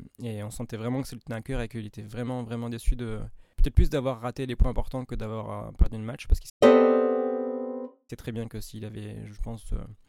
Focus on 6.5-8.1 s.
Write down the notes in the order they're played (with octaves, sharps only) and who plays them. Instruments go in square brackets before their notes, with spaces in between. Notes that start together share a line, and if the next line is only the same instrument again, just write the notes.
[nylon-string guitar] B3 C4 G4 A4 D5 D#5